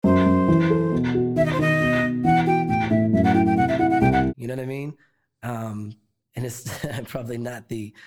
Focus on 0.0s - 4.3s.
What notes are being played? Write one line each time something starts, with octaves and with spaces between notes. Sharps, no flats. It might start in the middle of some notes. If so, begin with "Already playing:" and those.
F#2 C5
F#2
E3
A4
B2
F#4
D#3 E5
D#5
C5
D#3 D#5
B2
B2
E3 F#5
F#4 G5
A2 G5
A2 E5
F#2 E5
F#5
E4 G5
G5
C3 F#5
E5
E4 F#5
F#5
C2 G5
F#5